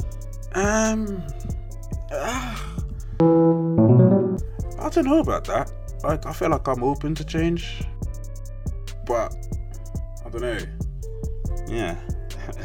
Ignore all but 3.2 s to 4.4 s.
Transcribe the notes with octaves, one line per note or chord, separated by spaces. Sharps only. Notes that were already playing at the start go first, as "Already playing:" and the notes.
Already playing: E3
A2
B2
F#3
G3